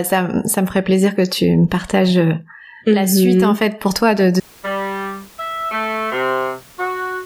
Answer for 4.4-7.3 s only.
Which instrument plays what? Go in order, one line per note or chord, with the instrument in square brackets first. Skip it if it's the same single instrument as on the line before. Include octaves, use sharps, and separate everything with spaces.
[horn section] G3
E5
A3
C3
F#4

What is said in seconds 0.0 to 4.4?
ça, ça me ferait plaisir que tu me partages euh, la mm-hmm. suite en fait pour toi de, de